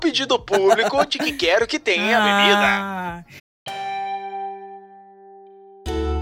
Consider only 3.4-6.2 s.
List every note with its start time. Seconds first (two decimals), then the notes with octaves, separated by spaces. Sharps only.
3.68 G3 G5
5.86 D2 E4 F#4 A4